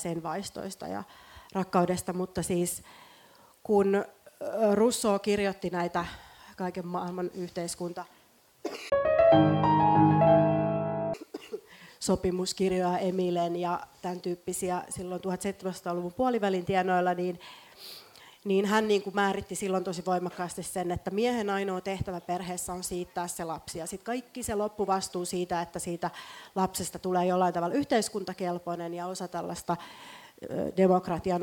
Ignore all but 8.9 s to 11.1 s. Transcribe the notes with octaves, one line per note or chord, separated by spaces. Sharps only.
C#5
D#5
E5
G#2 D#3 G5
A#5
G#5
G#2 D#3 G#5
G#5
E5
G5